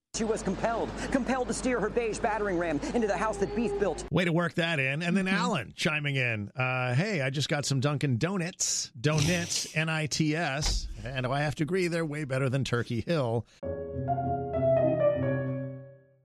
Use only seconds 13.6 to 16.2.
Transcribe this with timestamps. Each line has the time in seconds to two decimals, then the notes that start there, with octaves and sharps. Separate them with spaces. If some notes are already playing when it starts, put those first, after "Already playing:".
13.63 E2 C#5
13.93 C3
14.08 F5
14.23 E2
14.53 C3 E5
14.77 D#5
14.84 E3
15.00 D5
15.15 C3
15.23 C#5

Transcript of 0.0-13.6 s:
She was compelled, compelled to steer her beige battering ram into the house that Beef built. Way to work that in. And then Mm-hmm. Alan chiming in. Uh, hey, I just got some Dunkin' Donuts, Donuts, N I T S, and I have to agree they're way better than Turkey Hill.